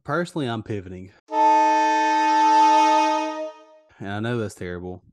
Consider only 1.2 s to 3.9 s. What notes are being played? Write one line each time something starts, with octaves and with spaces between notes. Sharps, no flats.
D#4 A4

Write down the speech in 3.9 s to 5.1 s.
and I know that's terrible,